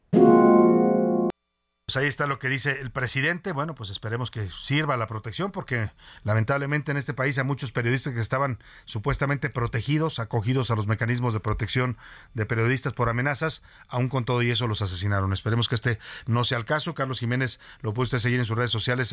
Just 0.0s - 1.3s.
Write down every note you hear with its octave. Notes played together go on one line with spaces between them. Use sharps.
F3 G#3 A#3 C4 F4 F#4